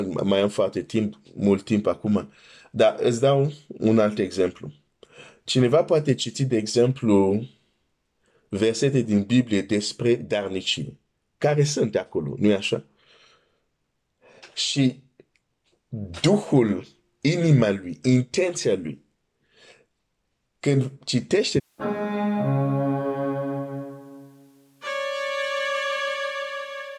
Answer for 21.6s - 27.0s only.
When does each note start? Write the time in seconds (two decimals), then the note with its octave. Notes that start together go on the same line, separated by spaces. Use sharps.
21.80 G#3
22.41 C#3
24.82 C#5 D5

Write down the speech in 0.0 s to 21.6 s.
mai am foarte timp, mult timp acum, dar îți dau un alt exemplu. Cineva poate citi, de exemplu, versete din Biblie despre darnicii, care sunt acolo, nu-i așa? Și Duhul, inima lui, intenția lui, când citește